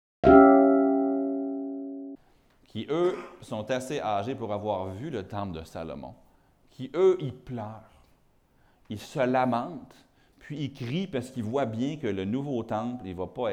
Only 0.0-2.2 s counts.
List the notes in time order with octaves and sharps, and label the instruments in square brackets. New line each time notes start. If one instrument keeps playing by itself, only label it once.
[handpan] C#4 G4 E5 F5